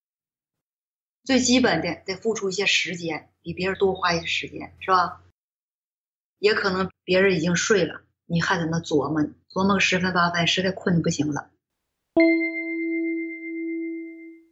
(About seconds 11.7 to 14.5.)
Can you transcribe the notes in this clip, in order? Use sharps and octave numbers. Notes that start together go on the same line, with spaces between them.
E4 C7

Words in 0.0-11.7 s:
最基本的得付出一些时间，比别人多花一些时间，是吧？也可能别人已经睡了，你还在那琢磨琢磨个十分八分，实在困的不行了，